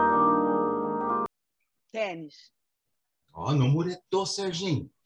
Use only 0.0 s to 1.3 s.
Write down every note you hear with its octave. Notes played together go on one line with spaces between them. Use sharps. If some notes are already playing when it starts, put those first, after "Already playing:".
Already playing: G2 A#3 D#4 F4
D#3 G3 D4
D#3
G#3 D4
G#2
D#3 A#3
G#2 G4
F4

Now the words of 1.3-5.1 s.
Tênis. Ó, não muretou, Serginho.